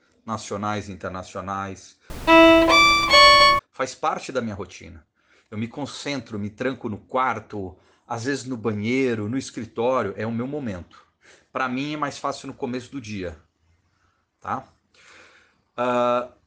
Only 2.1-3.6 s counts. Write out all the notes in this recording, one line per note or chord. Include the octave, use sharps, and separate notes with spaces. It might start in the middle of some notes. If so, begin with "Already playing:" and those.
E4
D6
D5 C#6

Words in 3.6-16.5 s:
Faz parte da minha rotina. Eu me concentro, me tranco no quarto, às vezes no banheiro, no escritório, é o meu momento. Para mim é mais fácil no começo do dia, tá? Uh,